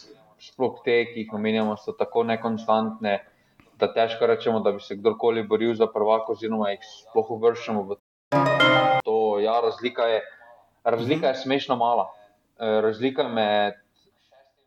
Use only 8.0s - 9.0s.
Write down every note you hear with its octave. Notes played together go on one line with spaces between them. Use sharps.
C#3 F3 D5
D#5
C3 D#4 C5 F6 C7 G7
G5